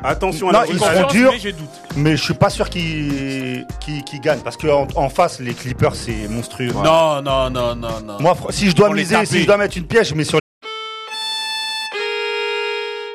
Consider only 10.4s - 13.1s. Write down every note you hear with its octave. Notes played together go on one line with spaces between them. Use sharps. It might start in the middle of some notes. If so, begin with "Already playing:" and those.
A4
A5
G#4 A#4